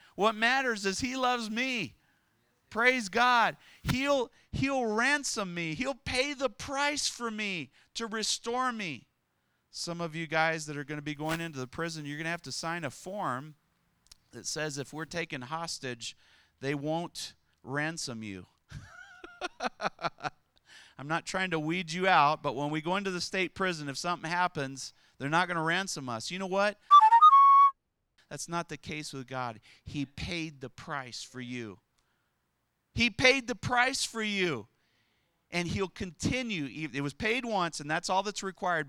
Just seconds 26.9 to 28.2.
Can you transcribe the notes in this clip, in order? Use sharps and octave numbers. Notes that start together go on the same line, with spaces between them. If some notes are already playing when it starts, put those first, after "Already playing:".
D6
A5
A#5
D#6
C#6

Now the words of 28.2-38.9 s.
That's not the case with God. He paid the price for you. He paid the price for you. And he'll continue. It was paid once, and that's all that's required.